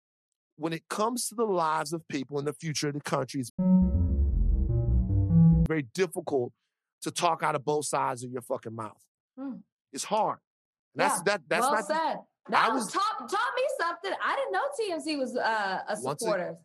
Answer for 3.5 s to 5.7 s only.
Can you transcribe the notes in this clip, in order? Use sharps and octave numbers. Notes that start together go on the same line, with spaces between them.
F#3
C#2
F2
C#2
F1
C2
A#2
B1
G2
E3
B1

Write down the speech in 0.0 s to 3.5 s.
when it comes to the lives of people in the future of the country, it's